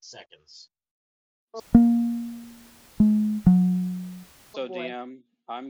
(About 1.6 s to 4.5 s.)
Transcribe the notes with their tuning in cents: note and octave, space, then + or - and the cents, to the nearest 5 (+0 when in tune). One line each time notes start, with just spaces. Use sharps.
A#3 +15
G#3 +40
F#3 -30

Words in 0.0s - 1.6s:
seconds. Oh,